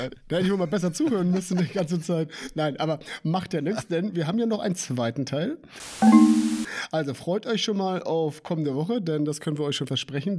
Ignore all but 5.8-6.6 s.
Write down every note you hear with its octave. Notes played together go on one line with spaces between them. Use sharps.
A3
A#3
D#4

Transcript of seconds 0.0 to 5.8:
da hätte ich mal besser zuhören müssen die ganze Zeit. Nein, aber macht ja nichts, denn wir haben ja noch einen zweiten Teil.